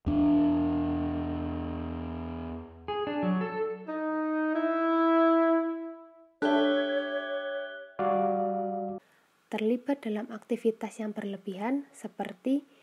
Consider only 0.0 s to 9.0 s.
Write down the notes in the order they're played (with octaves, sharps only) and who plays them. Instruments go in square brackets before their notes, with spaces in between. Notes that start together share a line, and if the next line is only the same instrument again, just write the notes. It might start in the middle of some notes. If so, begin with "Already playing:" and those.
[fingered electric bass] E2 D4
[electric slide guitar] G#4
D4
F#3
A4
[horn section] D#4
E4
[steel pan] D4 A4 [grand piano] G4 E5 [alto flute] C#5 [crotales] F#6 G7
[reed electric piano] G3 F#4 D5 F5